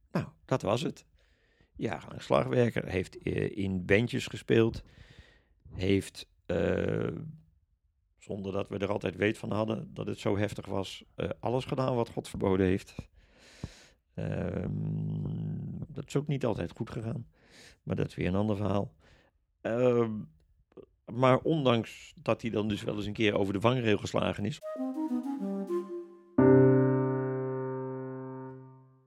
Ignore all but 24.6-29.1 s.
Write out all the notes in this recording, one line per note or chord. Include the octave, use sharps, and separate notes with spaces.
D#5
C4
D#4
B3
C#4
G3
F4
C3 D4